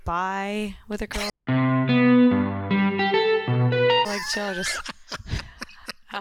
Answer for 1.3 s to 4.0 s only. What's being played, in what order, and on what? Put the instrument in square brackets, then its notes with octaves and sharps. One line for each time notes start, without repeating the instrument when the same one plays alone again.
[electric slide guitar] C3
B3
G2
G3
G4
A4
B2
B4
A#5